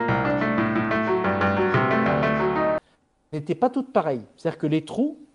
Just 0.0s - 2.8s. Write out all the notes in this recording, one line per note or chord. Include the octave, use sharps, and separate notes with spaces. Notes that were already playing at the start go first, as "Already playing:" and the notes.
Already playing: A#2 A#3
C2
D4
A3
A2
A2
A3
F#3
G2
G2
F#3
C3
A3
D2
A3
F#3
D#4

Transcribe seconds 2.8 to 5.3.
n'étaient pas toutes pareilles. C'est-à-dire que les trous